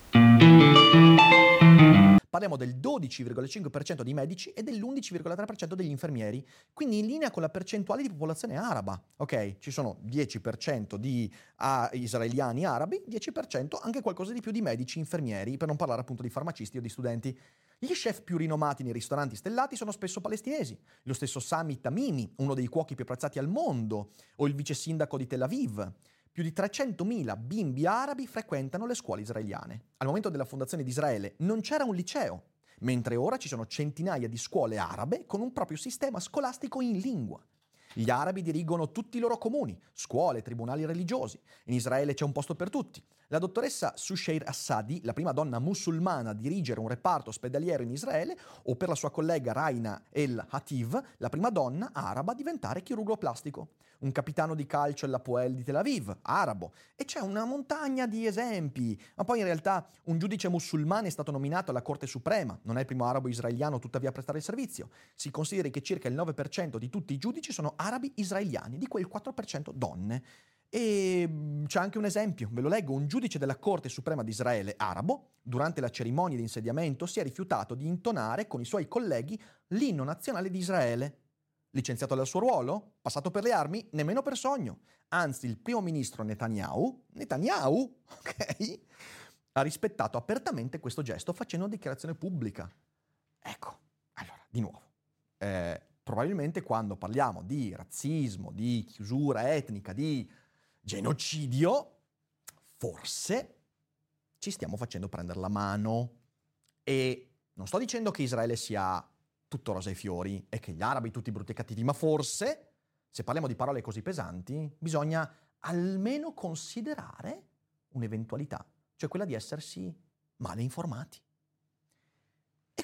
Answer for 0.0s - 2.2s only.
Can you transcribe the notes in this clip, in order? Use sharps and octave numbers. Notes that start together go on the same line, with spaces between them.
A#2
E3
D3
D5
E3
A5
C5
E3
D#3
G2